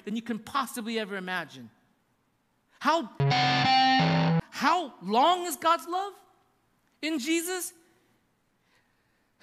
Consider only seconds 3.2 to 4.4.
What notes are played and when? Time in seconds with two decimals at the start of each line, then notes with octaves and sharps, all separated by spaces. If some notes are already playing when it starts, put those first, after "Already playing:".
Already playing: C#3
3.31 C4 F#5
3.64 C4 G5
3.99 E3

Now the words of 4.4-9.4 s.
how long is God's love in Jesus?